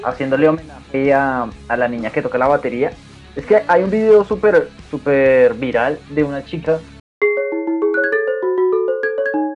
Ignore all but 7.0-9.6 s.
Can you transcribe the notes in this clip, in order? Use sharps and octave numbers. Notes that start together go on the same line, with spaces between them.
G#4 C7
C#5
E4
E4
G#4
C#5 F#6
G#6
A4 A6
C5
F#4
F#4
A4
C5
A4 G#6
C#5
G#6
D#4